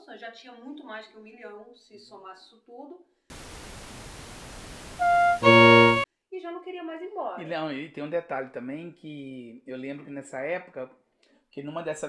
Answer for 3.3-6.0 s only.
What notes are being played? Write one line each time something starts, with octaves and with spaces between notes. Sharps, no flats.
F5
A#2 A#4 C#5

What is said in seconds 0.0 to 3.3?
sonhos. Já tinha muito mais que um milhão, se somasse isso tudo,